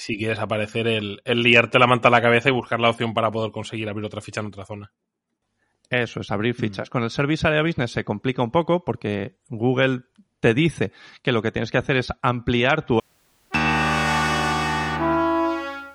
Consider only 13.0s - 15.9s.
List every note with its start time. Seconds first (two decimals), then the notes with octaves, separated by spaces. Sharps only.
13.54 D#2 D4 F#4 E7
14.98 C#4 E4